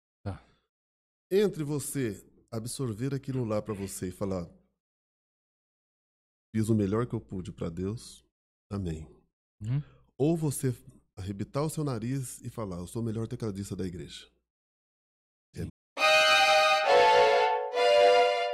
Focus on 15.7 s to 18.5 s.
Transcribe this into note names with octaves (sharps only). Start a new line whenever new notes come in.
D#5 G5 D#6 E6 F#6 C7
A4 B4 C#5 F5 F#5
B4 D5 F5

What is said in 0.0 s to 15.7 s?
Tá. Entre você absorver aquilo lá para você e falar, fiz o melhor que eu pude para Deus, amém. Uhum. Ou você arrebitar o seu nariz e falar, eu sou o melhor tecladista da igreja. É Sim.